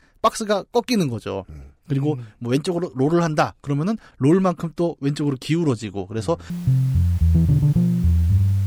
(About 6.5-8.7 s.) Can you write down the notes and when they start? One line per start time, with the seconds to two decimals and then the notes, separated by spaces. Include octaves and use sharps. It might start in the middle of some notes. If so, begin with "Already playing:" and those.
Already playing: F3
6.67 C3
6.94 F2
7.21 E2
7.35 E3
7.49 B2 D3
7.62 D3
7.75 B2 F3
8.03 E2
8.30 G2